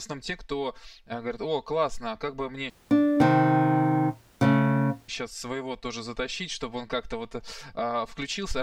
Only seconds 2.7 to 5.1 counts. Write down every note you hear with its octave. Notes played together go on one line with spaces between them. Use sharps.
D4
C3 D#3
C#3 A3 C#4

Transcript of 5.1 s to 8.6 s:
сейчас своего тоже затащить, чтобы он как-то вот а, включился.